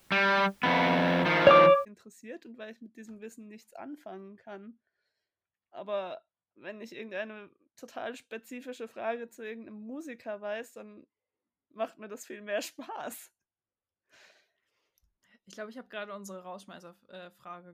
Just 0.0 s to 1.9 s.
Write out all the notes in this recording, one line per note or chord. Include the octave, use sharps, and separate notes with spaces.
G3
F2 B3
D#3 F3
C#5 D6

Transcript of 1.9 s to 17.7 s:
interessiert und weil ich mit diesem Wissen nichts anfangen kann. Aber wenn ich irgendeine total spezifische Frage zu irgendeinem Musiker weiß, dann macht mir das viel mehr Spaß. ich glaube, ich habe gerade unsere Rausschmeißer-Frage